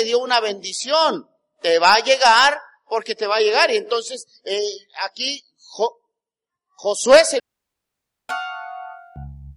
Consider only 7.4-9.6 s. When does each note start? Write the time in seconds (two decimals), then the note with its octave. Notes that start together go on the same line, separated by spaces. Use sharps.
8.29 F5 F#5 A5 C#6 D#6
9.16 C#2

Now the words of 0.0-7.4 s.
dio una bendición, te va a llegar porque te va a llegar. Y entonces, eh, aquí Josué se